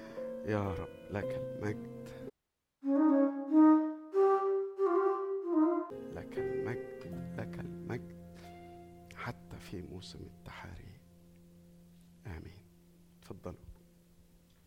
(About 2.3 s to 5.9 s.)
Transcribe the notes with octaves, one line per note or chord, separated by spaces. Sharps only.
C#4
D#4
C#4
D#4
G4
G4
F4
G4
F4
D#4
F4